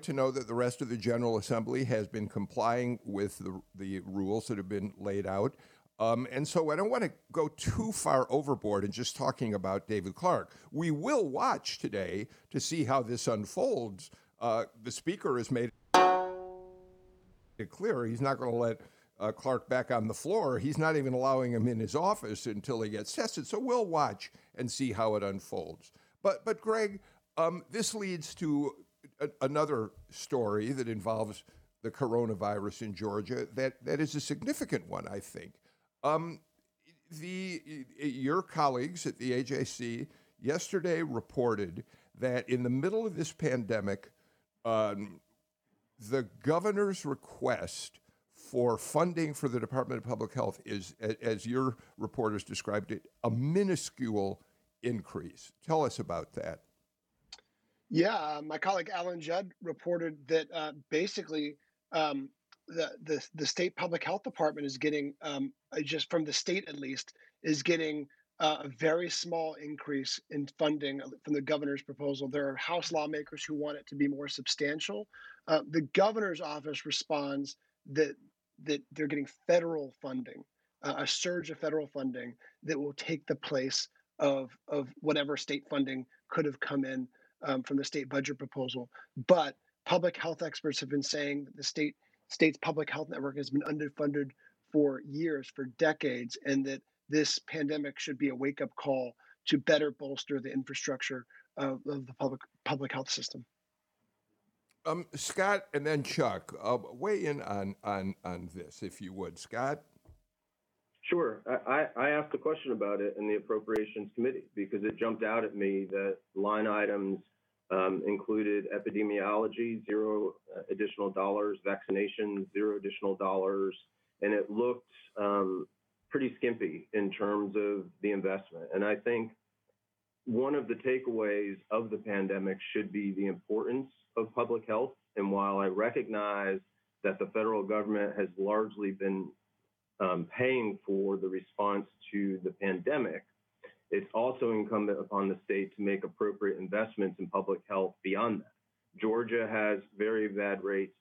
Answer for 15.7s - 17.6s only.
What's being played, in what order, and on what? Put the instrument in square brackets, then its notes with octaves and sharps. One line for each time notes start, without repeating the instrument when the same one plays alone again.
[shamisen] F#3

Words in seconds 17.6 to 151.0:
it clear he's not going to let uh, Clark back on the floor. He's not even allowing him in his office until he gets tested. So we'll watch and see how it unfolds. But, but Greg, um, this leads to a, another story that involves the coronavirus in Georgia that, that is a significant one, I think. Um, the, your colleagues at the AJC yesterday reported that in the middle of this pandemic, um, the governor's request for funding for the Department of Public Health is, as your reporters described it, a minuscule increase. Tell us about that. Yeah, uh, my colleague Alan Judd reported that uh, basically um, the, the the state public health department is getting um, just from the state at least is getting uh, a very small increase in funding from the governor's proposal. There are House lawmakers who want it to be more substantial. Uh, the governor's office responds that that they're getting federal funding, uh, a surge of federal funding that will take the place of of whatever state funding could have come in um, from the state budget proposal. But public health experts have been saying that the state state's public health network has been underfunded for years, for decades, and that this pandemic should be a wake up call to better bolster the infrastructure of, of the public public health system. Um, Scott, and then Chuck, uh, weigh in on on on this, if you would, Scott. Sure. I, I asked a question about it in the Appropriations Committee because it jumped out at me that line items um, included epidemiology, zero uh, additional dollars, vaccination, zero additional dollars, and it looked um, pretty skimpy in terms of the investment. And I think one of the takeaways of the pandemic should be the importance of public health. And while I recognize that the federal government has largely been um, paying for the response to the pandemic, it's also incumbent upon the state to make appropriate investments in public health beyond that. Georgia has very bad rates